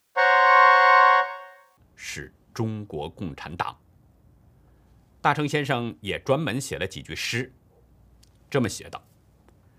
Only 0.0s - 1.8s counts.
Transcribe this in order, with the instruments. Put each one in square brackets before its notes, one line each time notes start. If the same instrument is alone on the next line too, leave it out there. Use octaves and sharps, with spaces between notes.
[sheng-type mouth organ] C5 C#5 F#5 A#5 C6 C#6